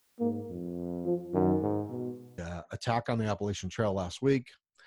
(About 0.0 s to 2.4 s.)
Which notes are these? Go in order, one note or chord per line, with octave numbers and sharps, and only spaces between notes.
G#2 A#3
F2
F3
F#2 D#3
G#2
B2